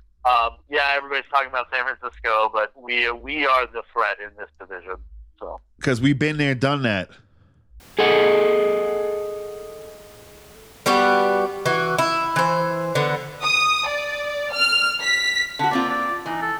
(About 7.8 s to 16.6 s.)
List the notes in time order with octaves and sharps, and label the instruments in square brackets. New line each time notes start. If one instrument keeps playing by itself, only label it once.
[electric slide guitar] G#4 A4 D#5 F#5
[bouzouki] G3 B3 F#4 G4
E3 F#4
E4
E3 C5
D3 B3
[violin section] D#6
D5
F6
B6
[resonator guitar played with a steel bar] D3 F#4
[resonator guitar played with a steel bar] A#3 C4 F4 [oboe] D5
[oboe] D5
[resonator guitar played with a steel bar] E3 [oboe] D#4
[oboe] A4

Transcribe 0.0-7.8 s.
Um, yeah, everybody's talking about San Francisco, but we we are the threat in this division. So Because we've been there, done that.